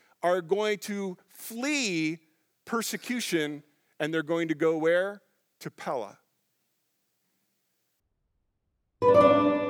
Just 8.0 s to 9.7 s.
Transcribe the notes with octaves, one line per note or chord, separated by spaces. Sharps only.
B4
D4
D5
D4